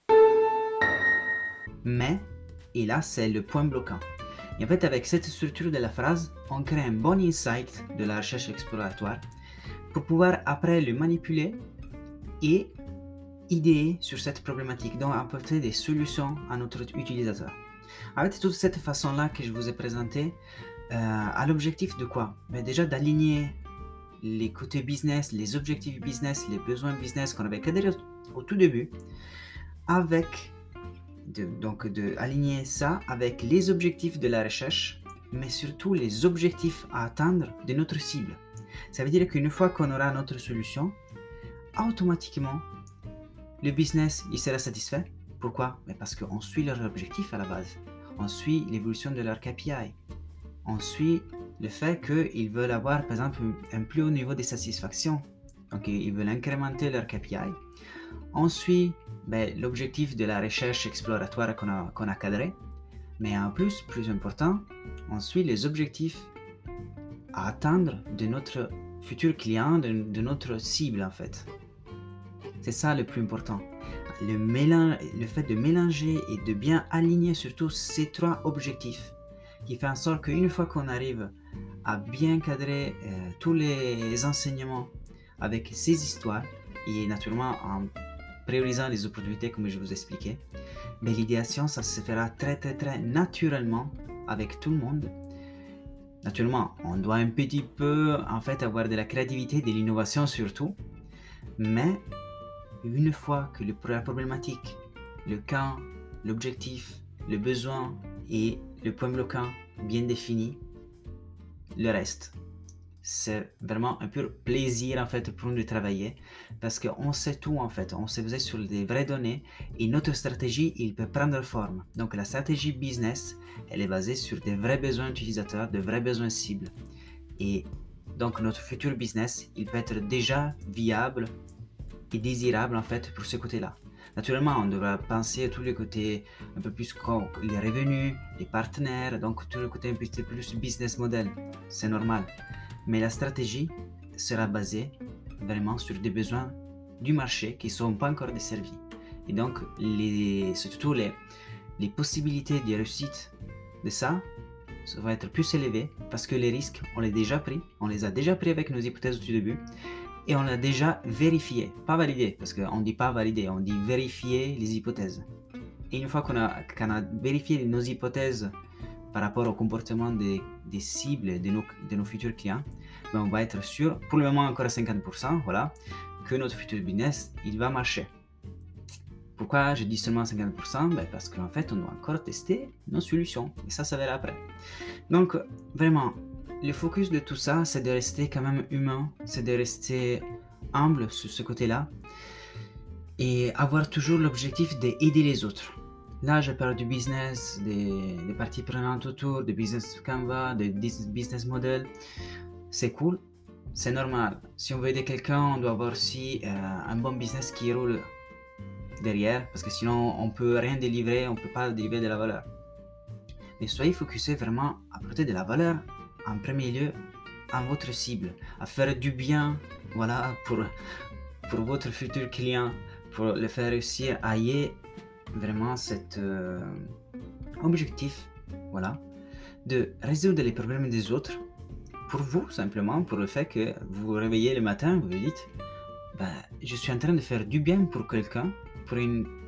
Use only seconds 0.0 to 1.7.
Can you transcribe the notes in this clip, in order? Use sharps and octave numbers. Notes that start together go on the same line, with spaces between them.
A4
A#6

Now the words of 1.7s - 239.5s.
mais, et là c'est le point bloquant. Et en fait, avec cette structure de la phrase, on crée un bon insight de la recherche exploratoire pour pouvoir après le manipuler et idéer sur cette problématique, donc apporter des solutions à notre utilisateur. Avec toute cette façon-là que je vous ai présenté, euh, à l'objectif de quoi? Mais Déjà d'aligner les côtés business, les objectifs business, les besoins business qu'on avait cadrés au tout début, avec donc de aligner ça avec les objectifs de la recherche, mais surtout les objectifs à atteindre de notre cible. Ça veut dire qu'une fois qu'on aura notre solution, automatiquement, le business il sera satisfait. Pourquoi? Mais Parce qu'on suit leur objectif à la base. On suit l'évolution de leur KPI. On suit le fait qu'ils veulent avoir, par exemple, un plus haut niveau de satisfaction. Donc, ils veulent incrémenter leur KPI. On suit ben, l'objectif de la recherche exploratoire qu'on a, cadré, mais en plus, plus important, on suit les objectifs à atteindre de notre futur client, de, notre cible en fait. C'est ça le plus important. Le, fait de mélanger et de bien aligner surtout ces trois objectifs qui fait en sorte qu'une fois qu'on arrive à bien cadrer euh, tous les enseignements avec ces histoires et naturellement en priorisant les opportunités comme je vous expliquais. Mais l'idéation, ça se fera très très très naturellement avec tout le monde. Naturellement, on doit un petit peu en fait avoir de la créativité, de l'innovation surtout. Mais une fois que la problématique, le camp, l'objectif, le besoin et le point bloquant bien défini, le reste, c'est vraiment un pur plaisir en fait pour nous de travailler parce qu'on sait tout en fait, on s'est basé sur des vraies données et notre stratégie il peut prendre forme. Donc la stratégie business elle est basée sur des vrais besoins utilisateurs, de vrais besoins cibles et donc notre futur business il peut être déjà viable et désirable en fait pour ce côté-là. Naturellement, on devra penser à tous les côtés un peu plus comme les revenus, les partenaires, donc tout le côté un peu plus business model. C'est normal. Mais la stratégie sera basée vraiment sur des besoins du marché qui ne sont pas encore desservis. Et donc, les, surtout les, les possibilités de réussite de ça, ça va être plus élevées parce que les risques, on les a déjà pris, on les a déjà pris avec nos hypothèses du début. et on l'a déjà vérifié, pas validé, parce qu'on ne dit pas validé, on dit vérifier les hypothèses. Et une fois qu'on a, qu'on a vérifié nos hypothèses par rapport au comportement des, cibles de nos, de nos futurs clients, ben on va être sûr, pour le moment encore à 50%, voilà, que notre futur business, il va marcher. Pourquoi je dis seulement 50% ben Parce qu'en fait, on doit encore tester nos solutions. Et ça, ça verra après. Donc, vraiment, le focus de tout ça, c'est de rester quand même humain, c'est de rester humble sur ce côté-là et avoir toujours l'objectif d'aider les autres. Là, je parle du business, des, parties prenantes autour, du business Canva, des business model. C'est cool, c'est normal. Si on veut aider quelqu'un, on doit avoir aussi euh, un bon business qui roule derrière, parce que sinon on peut rien délivrer, on peut pas délivrer de la valeur. Mais soyez focusé vraiment à apporter de la valeur en premier lieu à votre cible, à faire du bien, voilà, pour, pour votre futur client, pour le faire réussir à y vraiment cet euh, objectif, voilà, de résoudre les problèmes des autres pour vous simplement, pour le fait que vous vous réveillez le matin, vous vous dites, ben, je suis en train de faire du bien pour quelqu'un, pour une